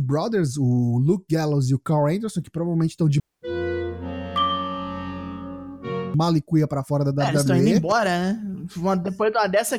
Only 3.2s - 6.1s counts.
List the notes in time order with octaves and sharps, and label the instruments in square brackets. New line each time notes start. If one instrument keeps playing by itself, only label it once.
[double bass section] F2 A#3 [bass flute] F4 [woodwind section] B4
[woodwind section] F3 F#3 [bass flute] C4
[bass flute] C#4 [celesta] D6 G7
[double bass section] F1
[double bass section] G2 C#3 F#3 [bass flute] A#3 [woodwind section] F#4 A#4